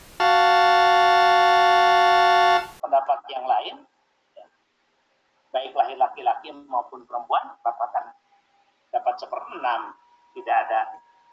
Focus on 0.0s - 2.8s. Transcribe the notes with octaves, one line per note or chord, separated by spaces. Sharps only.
F#4 F5 A5